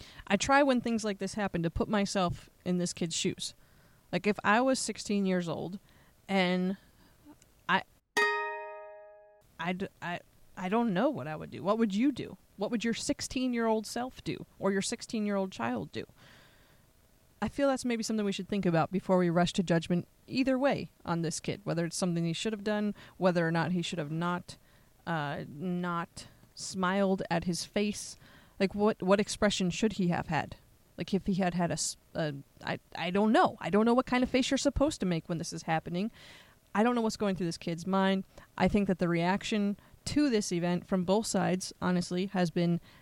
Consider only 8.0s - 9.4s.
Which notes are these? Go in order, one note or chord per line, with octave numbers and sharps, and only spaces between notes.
G#4 D#5 A#5